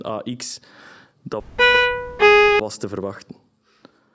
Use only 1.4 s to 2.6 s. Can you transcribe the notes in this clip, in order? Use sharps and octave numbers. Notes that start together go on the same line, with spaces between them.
B4
G#4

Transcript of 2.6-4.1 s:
was te verwachten.